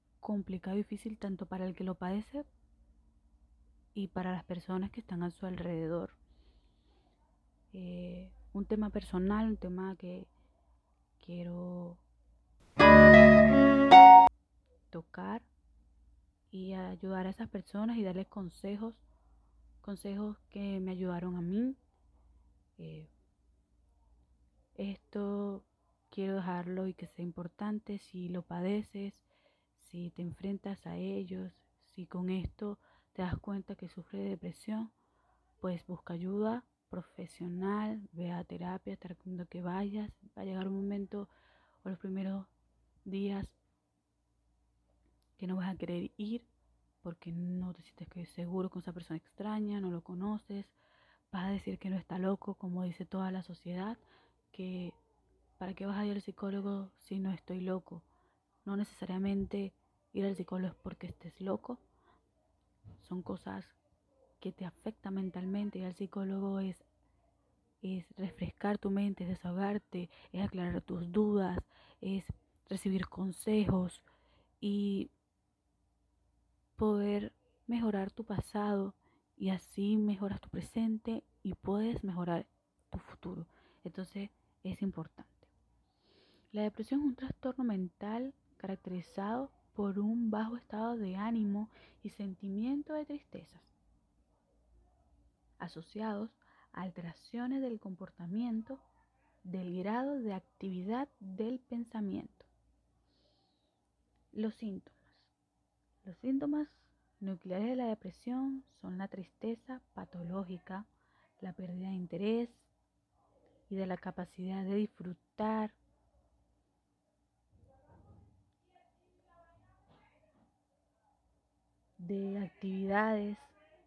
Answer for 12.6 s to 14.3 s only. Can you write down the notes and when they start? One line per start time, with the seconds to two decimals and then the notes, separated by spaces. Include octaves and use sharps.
12.79 D2 D4 G#4 D#5 B5
13.14 E5
13.48 C#4
13.91 F#5 A#5